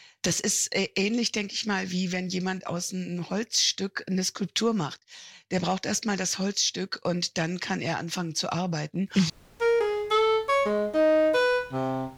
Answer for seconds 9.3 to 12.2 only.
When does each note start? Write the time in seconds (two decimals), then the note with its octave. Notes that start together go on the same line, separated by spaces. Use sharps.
9.61 A#4
9.81 G#4
10.11 A4
10.49 C#5
10.66 G#3
10.94 D#4
11.34 B4
11.72 C3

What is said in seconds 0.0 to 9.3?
Das ist äh, ähnlich, denke ich mal, wie wenn jemand aus einem Holzstück eine Skulptur macht. Der braucht erstmal das Holzstück und dann kann er anfangen zu arbeiten.